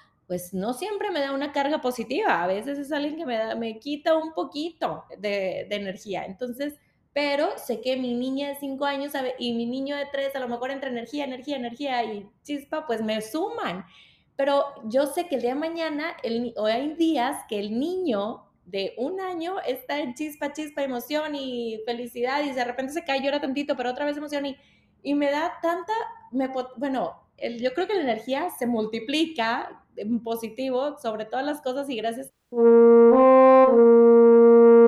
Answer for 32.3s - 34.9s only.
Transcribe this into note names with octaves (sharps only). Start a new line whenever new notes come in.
A#3
C4
A#3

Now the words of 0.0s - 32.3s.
pues no siempre me da una carga positiva. A veces es alguien que me, da, me quita un poquito de, de energía. Entonces, pero sé que mi niña de 5 años y mi niño de 3, a lo mejor entre energía, energía, energía y chispa, pues me suman. Pero yo sé que el día de mañana, el, o hay días que el niño de un año está en chispa, chispa, emoción y felicidad y de repente se cae, llora tantito, pero otra vez emoción y, y me da tanta, me, bueno, yo creo que la energía se multiplica en positivo sobre todas las cosas y gracias